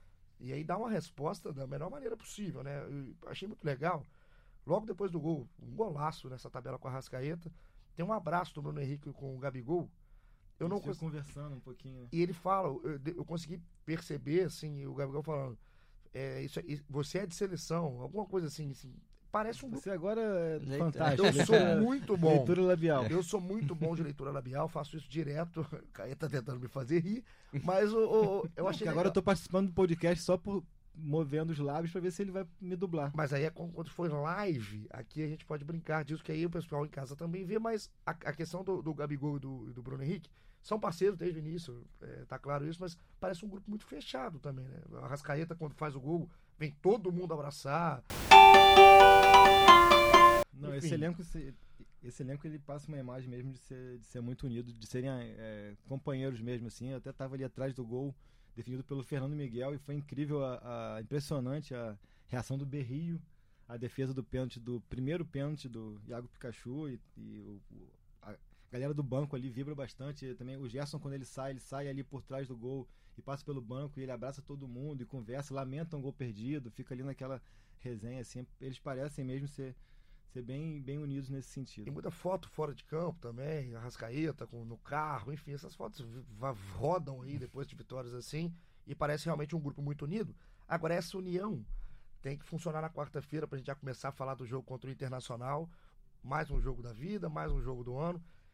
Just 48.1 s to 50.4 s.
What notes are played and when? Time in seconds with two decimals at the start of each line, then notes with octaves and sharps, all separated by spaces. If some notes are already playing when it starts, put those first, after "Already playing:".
48.31 G4 A5
48.54 D5
48.76 G4
49.00 B4
49.23 G4
49.34 B5
49.45 D5
49.68 F4 C6
49.91 D5 D6
50.13 F4 C6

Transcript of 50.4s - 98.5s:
Não, enfim. esse elenco, esse elenco ele passa uma imagem mesmo de ser, de ser muito unido, de serem é, companheiros mesmo, assim. Eu até tava ali atrás do gol definido pelo Fernando Miguel e foi incrível, a, a impressionante a reação do Berrio, a defesa do pênalti do primeiro pênalti do Iago Pikachu e, e o, A galera do banco ali vibra bastante. Também o Gerson, quando ele sai, ele sai ali por trás do gol e passa pelo banco e ele abraça todo mundo e conversa, lamenta um gol perdido, fica ali naquela resenha assim. Eles parecem mesmo ser ser bem, bem unidos nesse sentido. Tem muita foto fora de campo também, a Rascaeta com, no carro, enfim, essas fotos rodam aí depois de vitórias assim e parece realmente um grupo muito unido. Agora, essa união tem que funcionar na quarta-feira para a gente já começar a falar do jogo contra o Internacional. Mais um jogo da vida, mais um jogo do ano.